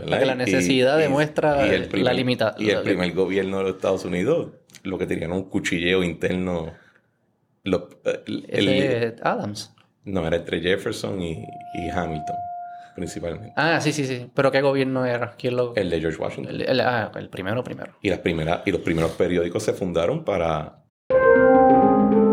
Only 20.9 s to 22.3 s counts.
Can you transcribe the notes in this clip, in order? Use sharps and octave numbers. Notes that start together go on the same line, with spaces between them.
C5
A#4
C4
C#4
G#4
G#3
G#3
A4